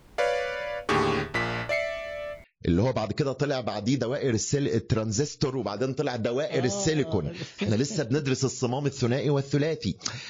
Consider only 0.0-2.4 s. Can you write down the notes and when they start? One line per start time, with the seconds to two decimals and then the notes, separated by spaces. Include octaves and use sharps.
0.18 B4 C#5 D5 F5
0.89 D#2 A2 D3 G4 G#4 C#6
1.34 A#1 A#2 B6
1.69 D5 E5 C7 C#7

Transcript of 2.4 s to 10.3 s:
اللي هو بعد كده طلع بعديه دوائر السل... الترانزستور وبعدين طلع دوائر آه. السيليكون. إحنا لسه بندرس الصمام الثنائي والثلاثي.